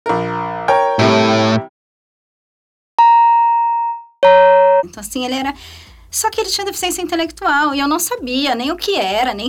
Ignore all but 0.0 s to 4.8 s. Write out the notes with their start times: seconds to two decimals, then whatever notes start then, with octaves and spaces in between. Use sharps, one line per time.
0.06 A#1 A#4
0.68 A#4 C#5 G5
0.99 A2 C3 G3 E4
2.99 A#5
4.23 C#5 A#5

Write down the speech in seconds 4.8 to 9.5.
Então, assim, ele era. Só que ele tinha deficiência intelectual e eu não sabia nem o que era, nem